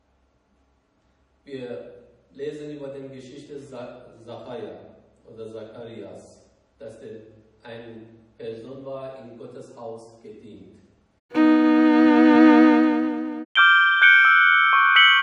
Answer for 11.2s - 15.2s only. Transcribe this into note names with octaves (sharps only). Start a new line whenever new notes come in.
B3 D#4
D6 F6 G6 D7 G7
F#6 G6 C#7 D7 G7
E6
C#6
E6 B6 C#7 F#7 G7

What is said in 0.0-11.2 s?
Wir lesen über die Geschichte Zachariah oder Zacharias, dass der eine Person war, in Gottes Haus gedient.